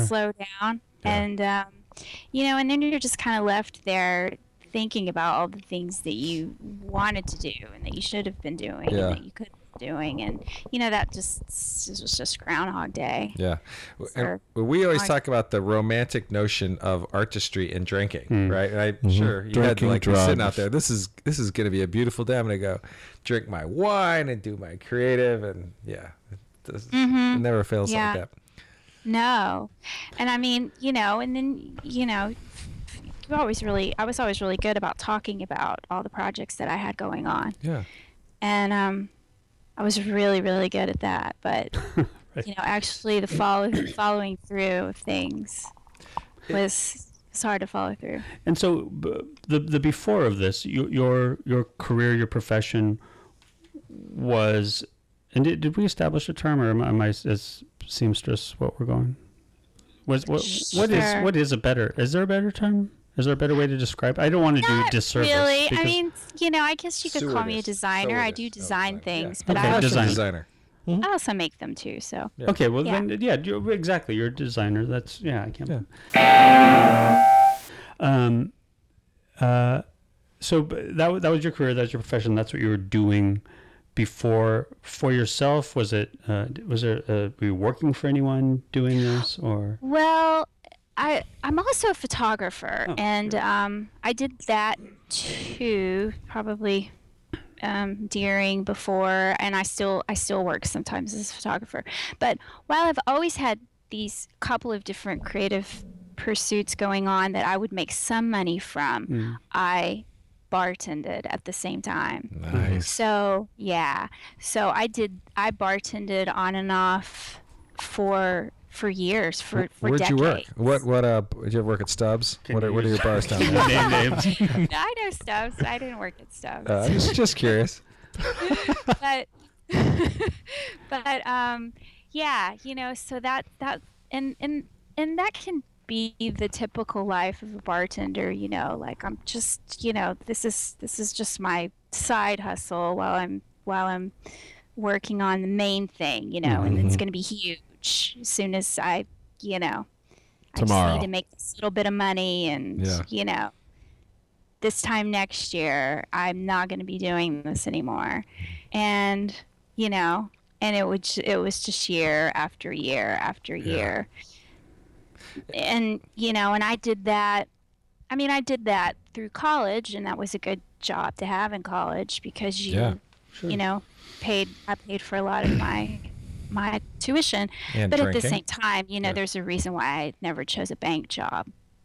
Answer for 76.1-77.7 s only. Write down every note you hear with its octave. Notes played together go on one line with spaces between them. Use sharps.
A#2 E5 G5
C4
A#2
A#2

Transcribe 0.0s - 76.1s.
to slow down, and, um, you know, and then you're just kind of left there thinking about all the things that you wanted to do and that you should have been doing Yeah. and that you could have been doing, and you know that just it was just Groundhog Day. Yeah. Sure. And we always I- talk about the romantic notion of artistry and drinking, right? And I'm sure you had to Drinking, like be sitting out there. This is this is going to be a beautiful day. I'm going to go drink my wine and do my creative, and yeah, it, does, it never fails Yeah. like that. No. And I mean, you know, and then, you know, you always really, I was always really good about talking about all the projects that I had going on. Yeah. And um, I was really, really good at that. But, you know, actually the follow, following through of things was, was hard to follow through. And so b- the the before of this, your your, your career, your profession was, and did, did we establish a term, or am I, am I as seamstress what we're going? Was what what is Sure. what is a better? Is there a better term? Is there a better way to describe? I don't want to do Not disservice. really. I mean, you know, I guess you could call me a Stewardess. designer. I do Oh, design design. things, Yeah. but Okay, I also, design. designer. I also make them too. So, Yeah. Okay, well Yeah. then, yeah, you're, exactly. You're a designer. That's yeah, I can't. Yeah.